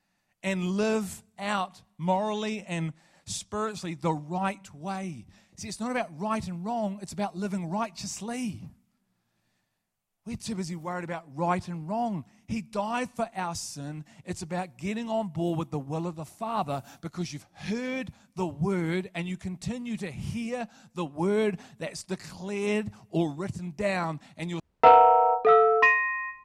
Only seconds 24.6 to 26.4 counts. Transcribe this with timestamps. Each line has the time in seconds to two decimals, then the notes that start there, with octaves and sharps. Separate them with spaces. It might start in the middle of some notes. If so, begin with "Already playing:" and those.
24.83 A#4 B4 E5 F#5 A#5 E6
25.45 A4 F5 E6
25.82 C6 A#6 D#7